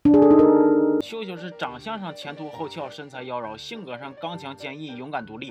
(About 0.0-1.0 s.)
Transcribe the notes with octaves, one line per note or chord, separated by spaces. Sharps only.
D4
G#4
A4
D#4
A#4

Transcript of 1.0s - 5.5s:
秀秀是长相上前凸后翘，身材妖娆，性格上刚强坚毅、勇敢独立。